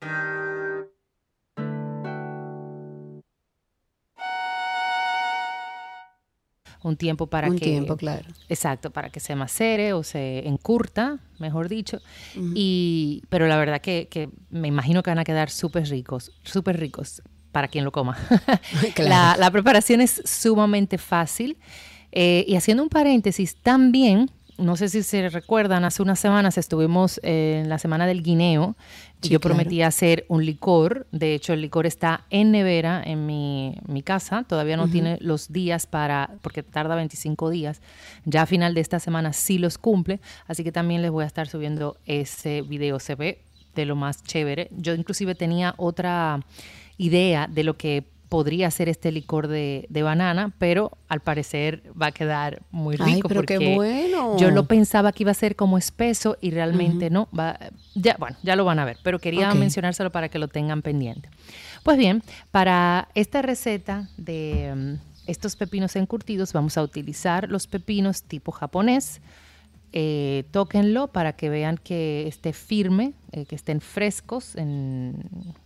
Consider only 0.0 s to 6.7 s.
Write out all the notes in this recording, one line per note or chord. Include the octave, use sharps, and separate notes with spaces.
G2 D#3
D3 A3 E4 B4
F#4 E5 G5
F#5 A#5